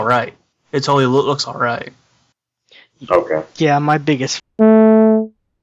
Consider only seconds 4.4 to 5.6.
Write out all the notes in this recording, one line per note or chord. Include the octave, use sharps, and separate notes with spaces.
A3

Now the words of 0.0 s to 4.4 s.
right. It totally loo- looks all right. Okay. Yeah, my biggest